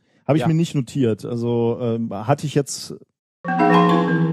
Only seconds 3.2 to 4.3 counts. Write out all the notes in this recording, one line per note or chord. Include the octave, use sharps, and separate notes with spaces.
F3 B3
A#3 D#4 G#4 F5
F3 B4 G#5 A5 C6
C4 E4 C#6
E3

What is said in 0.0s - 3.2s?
Habe ich Ja. mir nicht notiert. Also ähm, hatte ich jetzt